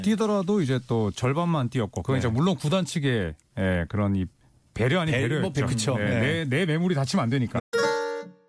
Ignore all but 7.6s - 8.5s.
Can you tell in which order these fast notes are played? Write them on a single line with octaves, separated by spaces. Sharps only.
A#4 C#5 D4